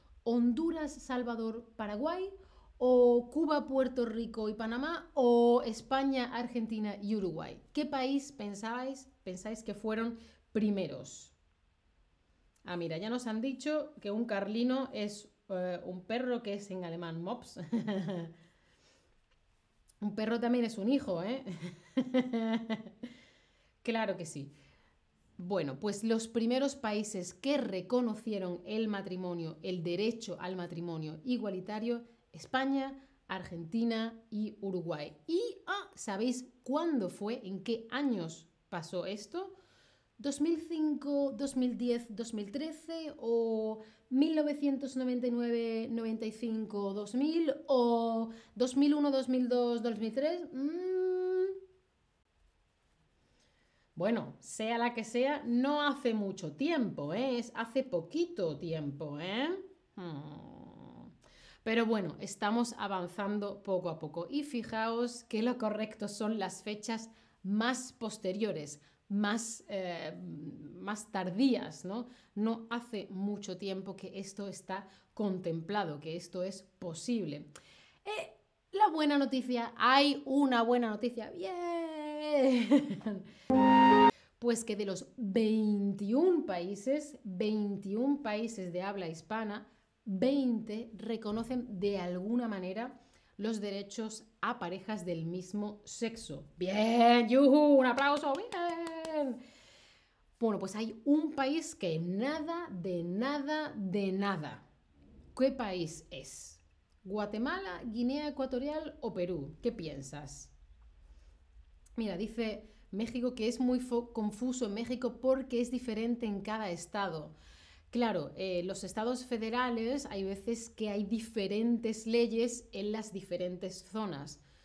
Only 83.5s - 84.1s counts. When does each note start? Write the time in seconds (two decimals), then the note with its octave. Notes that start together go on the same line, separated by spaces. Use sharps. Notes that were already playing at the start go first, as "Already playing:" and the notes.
Already playing: G#3 C4
83.58 A#5
83.91 G#4